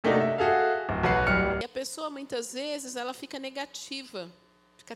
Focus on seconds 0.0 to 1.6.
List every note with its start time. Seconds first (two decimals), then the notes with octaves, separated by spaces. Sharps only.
0.04 C3 A3 A#3 D4 D#4 F#4
0.20 E5
0.38 F#4 G#4 A4 E5 F5
0.89 D1
1.03 B1 F#4 B4 F#5 C7
1.27 D1 G3 F6 C#7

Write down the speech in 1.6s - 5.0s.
a pessoa, muitas vezes, ela fica negativa, fica